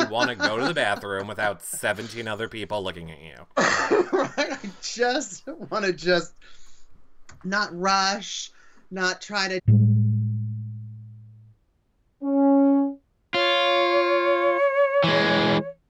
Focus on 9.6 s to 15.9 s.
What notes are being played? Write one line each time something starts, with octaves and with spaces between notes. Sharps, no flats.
A2 G3 G#3
C#4
F4 C#5
E3 G#3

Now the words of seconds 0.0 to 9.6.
want to go to the bathroom without 17 other people looking at you. right? I just want to just not rush, not try to